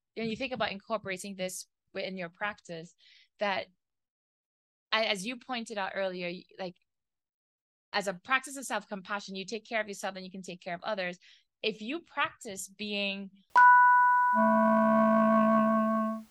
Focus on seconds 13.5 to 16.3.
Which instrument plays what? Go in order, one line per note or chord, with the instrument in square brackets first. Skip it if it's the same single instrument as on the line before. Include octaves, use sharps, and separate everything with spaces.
[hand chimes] B5 F#6
[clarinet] A3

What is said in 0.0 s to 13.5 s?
when you think about incorporating this in your practice, that as you pointed out earlier, like as a practice of self-compassion, you take care of yourself and you can take care of others. If you practice being